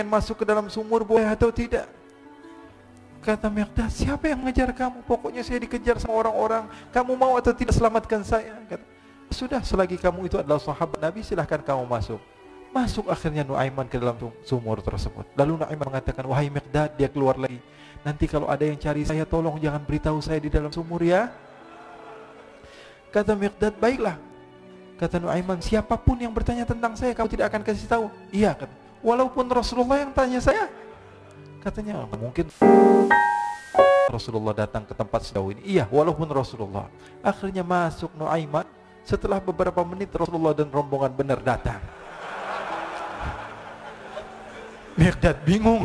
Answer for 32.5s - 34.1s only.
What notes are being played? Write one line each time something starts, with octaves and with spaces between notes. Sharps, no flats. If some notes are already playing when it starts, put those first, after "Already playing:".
G3 G#3 A#3 C#4 G4 G#4
G#5 A#5 G6 A#6
C#5 F#5